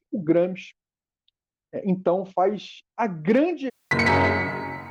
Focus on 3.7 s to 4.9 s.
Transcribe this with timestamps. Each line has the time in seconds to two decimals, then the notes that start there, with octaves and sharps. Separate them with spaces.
3.91 F#1 B6
3.99 C#7
4.06 F#2 C#3 B6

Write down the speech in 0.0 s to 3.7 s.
o Gramsci então faz a grande